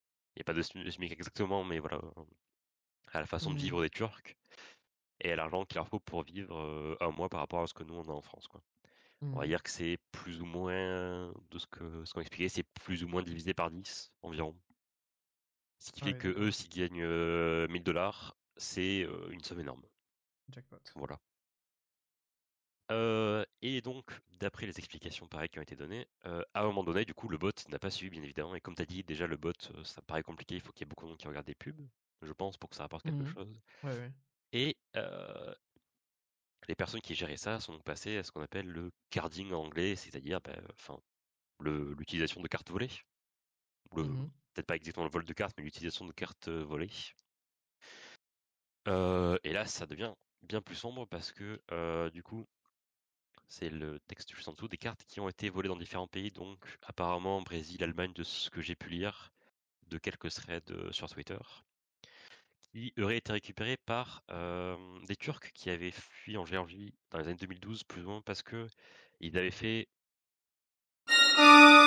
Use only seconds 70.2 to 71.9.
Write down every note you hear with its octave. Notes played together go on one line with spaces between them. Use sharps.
F6 A#6
D4 D6 D#6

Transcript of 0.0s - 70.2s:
Il n'y a pas de SMIC exactement, mais voilà, à la façon de mmh. vivre des Turcs et à l'argent qu'il leur faut pour vivre euh, un mois par rapport à ce que nous on a en France. Quoi. On va mmh. dire que c'est plus ou moins, de ce qu'on expliquait, c'est plus ou moins divisé par 10 environ. Ce qui fait que eux, s'ils gagnent 1000 euh, dollars, c'est une somme énorme. Jackpot. Voilà. Euh, et donc, d'après les explications pareilles qui ont été données, euh, à un moment donné, du coup, le bot n'a pas suivi, bien évidemment. Et comme tu as dit, déjà, le bot, euh, ça paraît compliqué. Il faut qu'il y ait beaucoup de monde qui regarde des pubs, je pense, pour que ça rapporte quelque mmh chose. Et les personnes qui géraient ça sont passées à ce qu'on appelle le carding en anglais, c'est-à-dire bah, l'utilisation de cartes volées. Mmh peut-être pas exactement le vol de cartes, mais l'utilisation de cartes volées. et là, ça devient bien plus sombre parce que, du coup, c'est le texte juste en dessous, des cartes qui ont été volées dans différents pays, donc apparemment Brésil, Allemagne, de ce que j'ai pu lire, de quelques threads euh, sur Twitter, qui auraient été récupérés par euh, des Turcs qui avaient fui en Géorgie dans les années 2012, plus ou moins parce que ils avaient fait